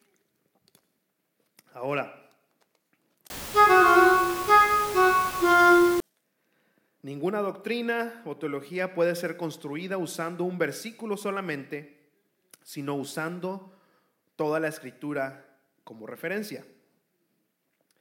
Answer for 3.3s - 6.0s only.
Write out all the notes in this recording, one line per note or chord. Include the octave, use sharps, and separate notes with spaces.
G#4
F#4
F4
F#4
G#4
F#4
F4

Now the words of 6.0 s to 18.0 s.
Ninguna doctrina o teología puede ser construida usando un versículo solamente, sino usando toda la escritura como referencia.